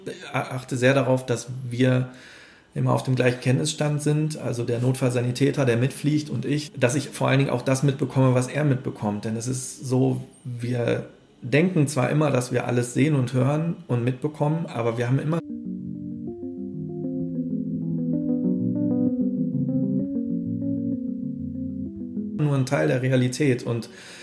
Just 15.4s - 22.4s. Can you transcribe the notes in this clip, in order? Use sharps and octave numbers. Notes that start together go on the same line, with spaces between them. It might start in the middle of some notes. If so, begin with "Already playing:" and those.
Already playing: D4
A#3
F#3
C#3
D4
A#3
F4
C4
G3
D#3
F4
C4
E3
B3
G#3
E3
E3
B3
D4
B3
F#3
A#2
D4
B3
C4
G3
E3
C#3
C4
G3
C#4
A#3
F3
A2
C#4
A#3
C4
G3
D3
F2
C4
G3
E4
B3
G#3